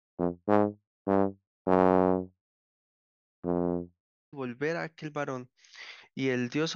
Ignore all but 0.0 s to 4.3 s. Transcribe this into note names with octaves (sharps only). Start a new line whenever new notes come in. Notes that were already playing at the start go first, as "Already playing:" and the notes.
F2
G#2
G2
F#2
F2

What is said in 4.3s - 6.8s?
volver a aquel varón y el Dios